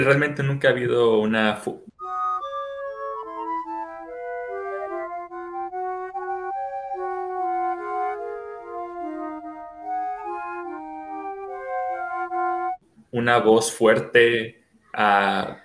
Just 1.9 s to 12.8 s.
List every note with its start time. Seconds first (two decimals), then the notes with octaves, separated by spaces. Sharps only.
2.00 F#4 D#6
2.41 C#5 D6
2.82 A4 C#6
3.16 B5
3.24 E4 C6
3.36 A#5
3.44 B5
3.64 E4 A5
3.86 G5
4.05 B4 F5
4.47 G4
4.69 D5
4.79 D#5
4.88 F4 E5
5.09 F5
5.29 F4 F#5
5.51 G5
5.70 F#4 F#5
6.12 F#4 G5
6.20 G#5
6.26 G5
6.53 C#5
6.94 F#4
7.35 F4 F#5
7.76 G#4 F#5
8.17 A#4 F5
8.59 F4
9.00 D#4
9.42 D#4
9.82 G#4 F#5
10.15 A5
10.23 F4 G#5
10.64 D#4 G5
11.06 G4
11.47 C5 F#5
11.88 F4
12.29 F4 F#5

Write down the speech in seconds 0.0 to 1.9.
realmente nunca ha habido una,